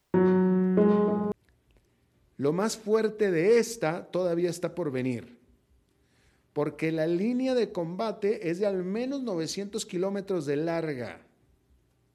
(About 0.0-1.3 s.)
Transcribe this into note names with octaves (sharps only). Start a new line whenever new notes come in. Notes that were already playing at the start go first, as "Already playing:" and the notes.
F#3
G#3
G#3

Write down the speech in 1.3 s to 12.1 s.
lo más fuerte de esta todavía está por venir, porque la línea de combate es de al menos 900 kilómetros de larga